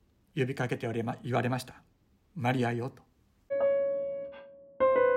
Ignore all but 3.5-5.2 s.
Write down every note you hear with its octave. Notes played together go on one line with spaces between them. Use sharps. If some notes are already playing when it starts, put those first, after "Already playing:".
Already playing: C#5
C#5
C5
B4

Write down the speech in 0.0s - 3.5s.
呼びかけて言われました「マリアよ」と